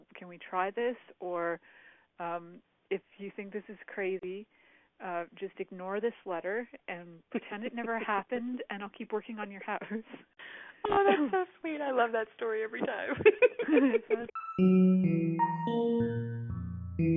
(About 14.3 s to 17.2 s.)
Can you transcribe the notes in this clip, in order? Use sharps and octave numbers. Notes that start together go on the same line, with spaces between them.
E6
F#3
E3
A#5
A#3
A#2
F2
E3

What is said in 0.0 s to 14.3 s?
Can we try this or um if you think this is crazy, uh, just ignore this letter and pretend it never happened, and I'll keep working on your house. Oh, that's so sweet. I love that story every time. so I was